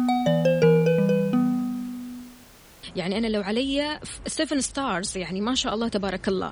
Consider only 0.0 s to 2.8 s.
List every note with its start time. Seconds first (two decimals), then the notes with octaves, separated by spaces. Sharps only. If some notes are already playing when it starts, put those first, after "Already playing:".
Already playing: B3
0.09 F#5
0.26 E3 D5
0.45 C5
0.62 E3 A#4
0.86 B4
0.98 G3
1.09 B4
1.33 B3